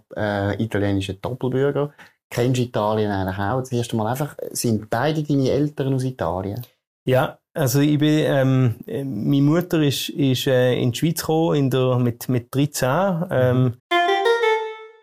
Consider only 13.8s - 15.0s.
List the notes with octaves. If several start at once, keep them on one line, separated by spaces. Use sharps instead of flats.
F4
G4
A#4
A4